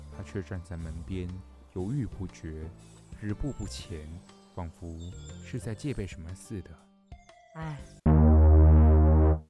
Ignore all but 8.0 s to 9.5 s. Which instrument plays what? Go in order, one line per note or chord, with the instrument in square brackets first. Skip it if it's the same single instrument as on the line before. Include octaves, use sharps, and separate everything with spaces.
[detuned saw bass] D#2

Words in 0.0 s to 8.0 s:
他却站在门边，犹豫不决，止步不前，仿佛是在戒备什么似的。哎，